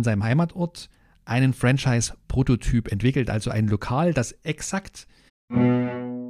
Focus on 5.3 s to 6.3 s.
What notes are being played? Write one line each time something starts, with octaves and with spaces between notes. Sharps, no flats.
B2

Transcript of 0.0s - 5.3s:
seinem Heimatort einen Franchise-Prototyp entwickelt, also ein Lokal, das exakt